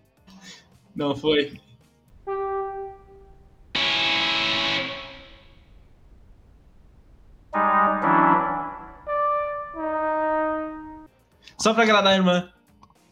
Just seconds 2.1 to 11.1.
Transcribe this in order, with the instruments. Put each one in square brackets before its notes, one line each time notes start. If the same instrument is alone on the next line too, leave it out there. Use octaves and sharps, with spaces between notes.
[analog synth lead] G4
[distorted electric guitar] C#4 E4
[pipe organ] G3 G#3 D#4
E3 F#3 C#4 D4 E4
[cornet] D5
D#4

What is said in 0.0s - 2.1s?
Não foi.